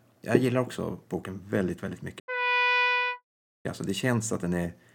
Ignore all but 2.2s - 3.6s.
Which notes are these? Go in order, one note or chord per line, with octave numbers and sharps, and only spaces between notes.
B4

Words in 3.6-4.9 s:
Alltså, det känns att den är